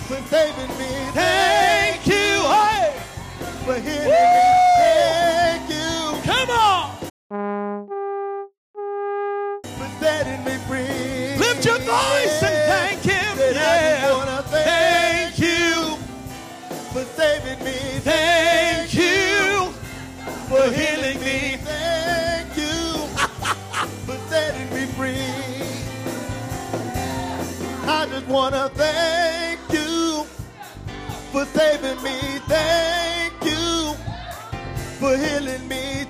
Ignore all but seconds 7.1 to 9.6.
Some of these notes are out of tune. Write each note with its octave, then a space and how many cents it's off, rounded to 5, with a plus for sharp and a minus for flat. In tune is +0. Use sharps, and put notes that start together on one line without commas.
G#3 -30
G4 +25
G#4 -45